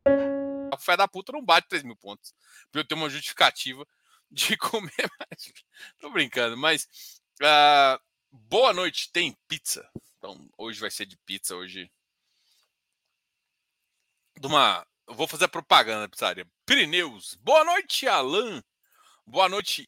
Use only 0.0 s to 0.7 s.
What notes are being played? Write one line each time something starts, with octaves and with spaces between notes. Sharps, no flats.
C#4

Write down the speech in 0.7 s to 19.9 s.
a fé da puta não bate 3 mil pontos. Pra eu ter uma justificativa de comer mais. Tô brincando, mas. Uh, boa noite, tem pizza. Então, hoje vai ser de pizza, hoje de uma. vou fazer a propaganda da pizzaria. Pirineus. Boa noite, Alan. Boa noite,